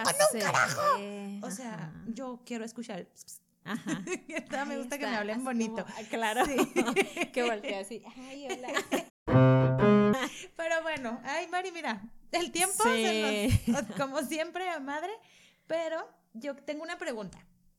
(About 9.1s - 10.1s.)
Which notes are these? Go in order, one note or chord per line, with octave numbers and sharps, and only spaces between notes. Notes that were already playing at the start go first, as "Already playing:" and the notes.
C3
G#3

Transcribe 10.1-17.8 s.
Pero bueno, ay, Mari, mira, el tiempo, como siempre, a madre, pero yo tengo una pregunta.